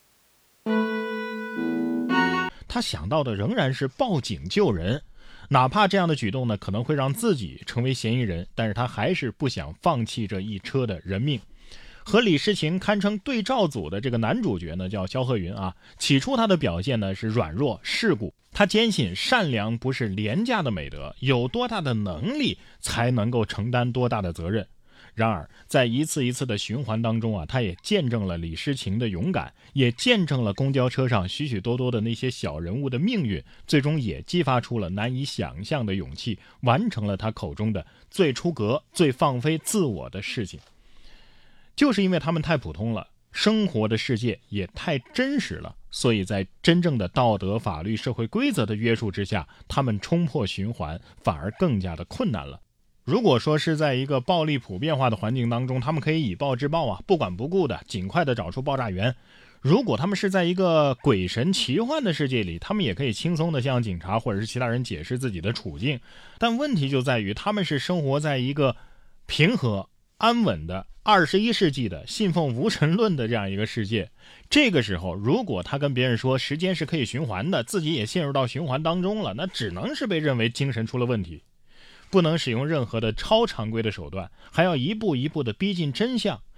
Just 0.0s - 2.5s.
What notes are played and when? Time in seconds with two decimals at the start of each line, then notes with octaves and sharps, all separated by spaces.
0.66 A3 B4
1.57 E2
2.09 F2 F#4 A#5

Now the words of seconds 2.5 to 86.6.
他想到的仍然是报警救人。哪怕这样的举动呢，可能会让自己成为嫌疑人，但是他还是不想放弃这一车的人命。和李诗情堪称对照组的这个男主角呢，叫肖鹤云啊。起初他的表现呢是软弱世故，他坚信善良不是廉价的美德，有多大的能力才能够承担多大的责任。然而，在一次一次的循环当中啊，他也见证了李诗情的勇敢，也见证了公交车上许许多多的那些小人物的命运，最终也激发出了难以想象的勇气，完成了他口中的最出格、最放飞自我的事情。就是因为他们太普通了，生活的世界也太真实了，所以在真正的道德、法律、社会规则的约束之下，他们冲破循环反而更加的困难了。如果说是在一个暴力普遍化的环境当中，他们可以以暴制暴啊，不管不顾的，尽快的找出爆炸源。如果他们是在一个鬼神奇幻的世界里，他们也可以轻松的向警察或者是其他人解释自己的处境。但问题就在于，他们是生活在一个平和安稳的二十一世纪的信奉无神论的这样一个世界。这个时候，如果他跟别人说时间是可以循环的，自己也陷入到循环当中了，那只能是被认为精神出了问题，不能使用任何的超常规的手段，还要一步一步的逼近真相，